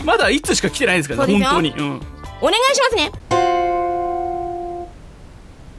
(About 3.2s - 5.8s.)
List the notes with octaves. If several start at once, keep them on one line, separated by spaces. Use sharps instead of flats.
F4 F#4 C5 F#5